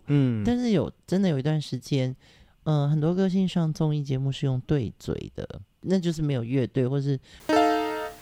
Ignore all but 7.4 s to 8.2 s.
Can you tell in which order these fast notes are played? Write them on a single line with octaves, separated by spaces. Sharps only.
D#4 A4 F5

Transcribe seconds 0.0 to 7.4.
嗯，但是有真的有一段时间，嗯、呃，很多歌星上综艺节目是用对嘴的，那就是没有乐队或是